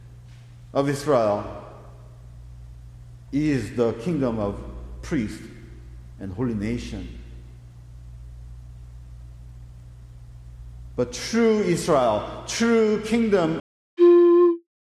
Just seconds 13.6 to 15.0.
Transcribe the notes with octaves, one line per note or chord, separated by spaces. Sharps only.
F4